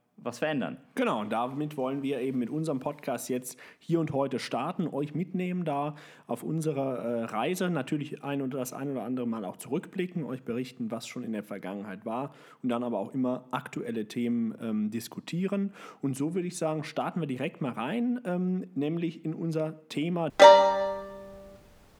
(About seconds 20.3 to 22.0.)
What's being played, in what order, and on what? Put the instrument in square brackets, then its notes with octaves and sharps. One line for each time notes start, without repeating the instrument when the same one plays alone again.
[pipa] G3 D5 A#5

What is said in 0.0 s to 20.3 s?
was verändern. Genau, und damit wollen wir eben mit unserem Podcast jetzt hier und heute starten, euch mitnehmen da auf unserer äh, Reise, natürlich ein oder das ein oder andere Mal auch zurückblicken, euch berichten, was schon in der Vergangenheit war und dann aber auch immer aktuelle Themen ähm, diskutieren. Und so würde ich sagen, starten wir direkt mal rein, ähm, nämlich in unser Thema